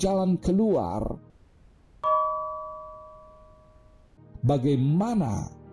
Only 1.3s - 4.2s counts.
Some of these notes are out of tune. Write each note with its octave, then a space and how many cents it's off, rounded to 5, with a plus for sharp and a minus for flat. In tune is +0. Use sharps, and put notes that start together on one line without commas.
D#5 +0 B5 +0 D6 -45